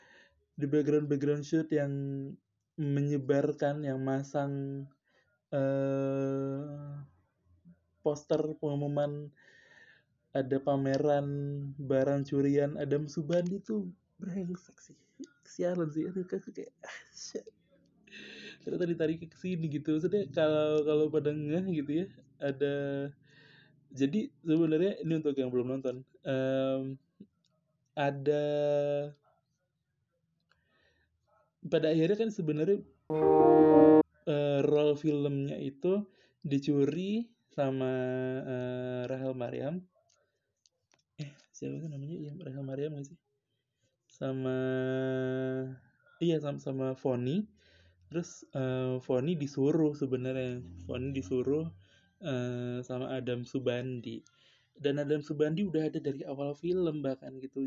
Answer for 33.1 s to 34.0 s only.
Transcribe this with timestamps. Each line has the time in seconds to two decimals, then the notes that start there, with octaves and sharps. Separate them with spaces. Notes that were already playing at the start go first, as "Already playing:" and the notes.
Already playing: D#3
33.21 G4
33.40 F4
33.59 D#4
33.71 D4
33.77 D#4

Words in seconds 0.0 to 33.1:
di background background shoot yang menyebarkan yang masang eh poster pengumuman ada pameran barang curian Adam Subandi tuh brengsek sih. Sialan sih. Aduh kayak ah, shit. Ternyata ditarik ke sini gitu. Maksudnya kalau kalau pada ngeh gitu ya ada jadi sebenarnya ini untuk yang belum nonton. Em, ada pada akhirnya kan sebenarnya